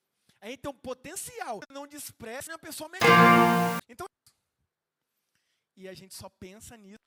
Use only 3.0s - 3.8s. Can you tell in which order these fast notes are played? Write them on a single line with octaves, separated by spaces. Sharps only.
A#2 A#3 F3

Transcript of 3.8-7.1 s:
Então, e a gente só pensa nisso.